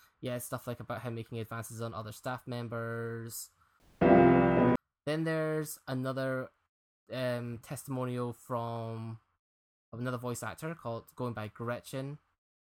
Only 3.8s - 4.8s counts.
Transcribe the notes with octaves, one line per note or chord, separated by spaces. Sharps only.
C2 C3 F3 B3 F4
B2 B3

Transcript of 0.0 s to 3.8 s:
yeah, stuff like about him making advances on other staff members.